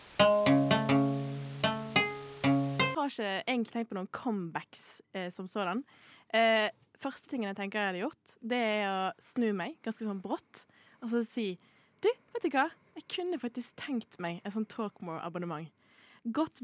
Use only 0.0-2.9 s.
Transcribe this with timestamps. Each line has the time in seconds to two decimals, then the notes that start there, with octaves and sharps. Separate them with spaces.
0.19 G#3
0.46 C#3
0.71 A3
0.89 C#3
1.64 A3
1.96 G#4
2.44 C#3
2.79 C5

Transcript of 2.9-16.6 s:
har ikke egentlig tenkt på noen comebacks eh, som sådan. Eh, første tingen jeg tenker jeg hadde gjort, det er å snu meg ganske sånn brått og så si Du, vet du hva? Jeg kunne faktisk tenkt meg et sånn Talkmore-abonnement. Gått